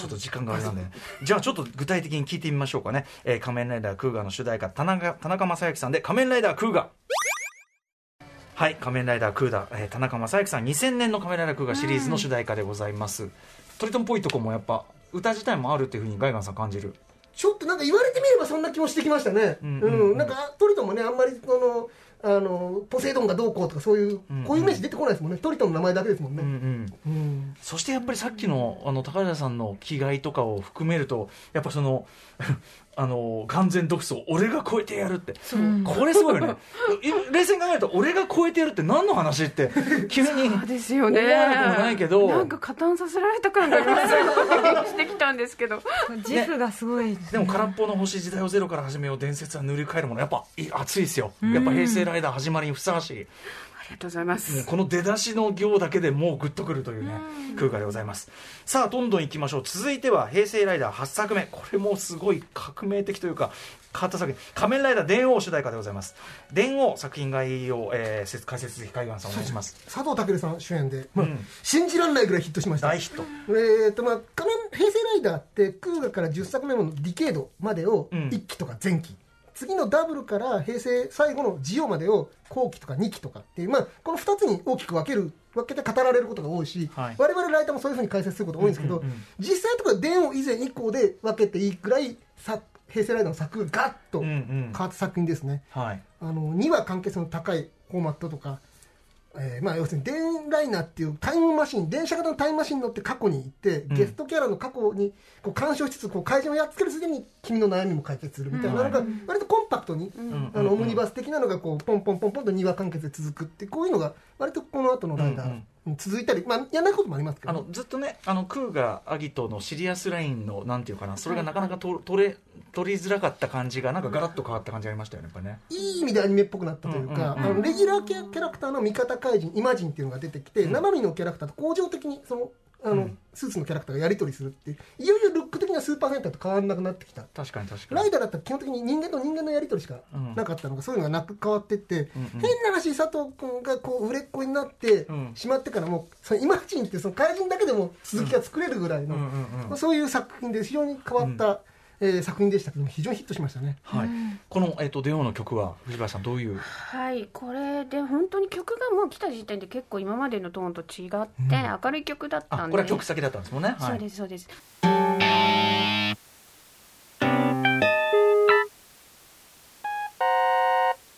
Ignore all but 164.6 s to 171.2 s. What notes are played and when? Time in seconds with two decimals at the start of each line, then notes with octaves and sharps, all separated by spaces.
164.83 F#3 G3 A4 C#5 D5 G#5
165.21 G#2 E5 G#5 A5
167.22 C3 B3 C#4 D4
167.65 G5
167.82 D#5 A5
168.13 G#4
168.49 A5 B5 E6
169.84 G#5
170.21 C5 F#5 A#5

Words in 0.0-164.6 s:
ちょっと時間があれなんで、じゃあちょっと具体的に聞いてみましょうかね、えー仮面ライダークーガーの主題歌田中田中正幸さんで仮面ライダークーガー。はい仮面ライダークーダー、えー田中正幸さん2000年の仮面ライダークーガーシリーズの主題歌でございます、トリトンっぽいとこもやっぱ歌自体もあるっていうふうにガイガンさん感じるちょっとなんか言われてみればそんな気もしてきましたね。うんん、ううんうんなんかトリトンもね、あんまりこの、あの、ポセイドンがどうこうとかそういう、うんこういうイメージ出てこないですもんね。トリトンの名前だけですもんうんうね。んうん。そしてやっぱりさっきのあの高田さんの気概とかを含めるとやっぱそのあの完全独走俺が超えてやるって。これすごいよね。い 冷静に考えると俺が超えてやるって何の話って。急に。そうですよね。思わなくもないけど。なんか加担させられた感が今してきたんですけど。自負がすごいですでも空っぽの星時代をゼロから始めよう。伝説は塗り替えるもの。やっぱい熱いですよ。やっぱ平成ライダー始まりにふさわしい。ありがとうございます。もうこの出だしの行だけでもうグッとくるというね空間でございます。さあどんどんいきましょう。続いては平成ライダー8作目。これもすごい革命的というか変わった作品。仮面ライダー電王主題歌でございます。電王作品概要、えー、説解説ぜひ海岸さんお願いします。佐藤健さん主演で、まあうん信じられないぐらいヒットしました。大ヒット。えーとまあ、仮面平成ライダーってクーガから10作目のディケードまでをうん。1期とか前期、次のダブルから平成最後のジオまでを後期とか2期とかっていう、まあ、この2つに大きく分ける分けて語られることが多いし、はい。我々ライターもそういうふうに解説することが多いんですけど、うんうんうん。実際のところは電王以前以降で分けていいくらいさ平成ライダーの作がガッとうん変うん。わった作品ですね、はい。あの2話完結の高いフォーマットとか、えーまあ、要するに電ライナーっていうタイムマシン電車型のタイムマシンに乗って過去に行って、うん。ゲストキャラの過去にこう干渉しつつこう怪人をやっつけるすでに君の悩みも解決するみたいなのが割とコンパクトに、うん。あのオムニバス的なのがこうポンポンポンポンと2話完結で続くってこういうのが割とこの後のライダー。に続いたり、まあ、やらないこともありますけどあのずっとねあのクーガアギトのシリアスラインのなんていうかなそれがなかなかと取れ取りづらかった感じがなんかガラッと変わった感じがありましたよねやっぱね。いい意味でアニメっぽくなったというか、うんうんあのレギュラーキャラクターの味方怪人イマジンっていうのが出てきて、生身のキャラクターと恒常的にそのあの、うん。スーツのキャラクターがやり取りするっていよいよルック的なスーパーセンターと変わらなくなってきた。確かに確かに。ライダーだったら基本的に人間と人間のやり取りしかうん。なかったのが、そういうのがなく変わってって、うんうん。変な話佐藤君がこう売れっ子になってうん。しまってからもそのイマジンってその怪人だけでも続きが作れるぐらいの、うんうんうん。そういう作品で非常に変わった、えー作品でしたけども非常にヒットしましたね。はい、この、えっとデオの曲は藤林さんどういう？はい、これで本当に曲がもう来た時点で結構今までのトーンと違って明るい曲だったんで、あこれは曲先だったんですもんね、はい、そうですそうです。